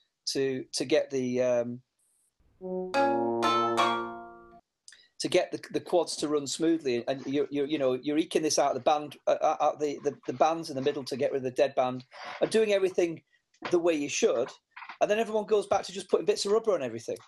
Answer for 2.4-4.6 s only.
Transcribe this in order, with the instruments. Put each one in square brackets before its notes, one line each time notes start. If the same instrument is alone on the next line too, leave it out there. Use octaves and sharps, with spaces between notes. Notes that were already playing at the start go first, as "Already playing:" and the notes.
[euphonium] F#3
[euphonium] A#2 [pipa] C#4
[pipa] F4 A4
F3 A#3 C#6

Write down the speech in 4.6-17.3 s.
to get the, the quads to run smoothly, and you're, you're you know you're eking this out of the band, uh, out the, the the bands in the middle to get rid of the dead band, and doing everything the way you should, and then everyone goes back to just putting bits of rubber on everything.